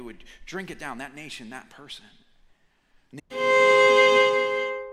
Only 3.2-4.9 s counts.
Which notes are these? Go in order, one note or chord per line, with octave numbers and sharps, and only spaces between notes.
G#4 C5